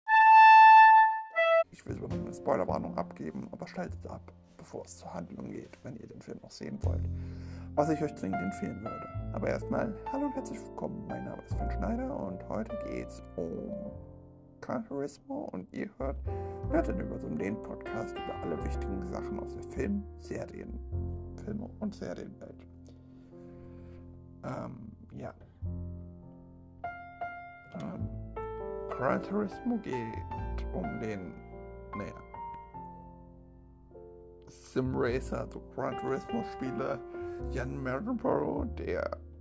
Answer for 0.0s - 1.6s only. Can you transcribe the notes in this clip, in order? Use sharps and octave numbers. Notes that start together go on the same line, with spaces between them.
A5
E5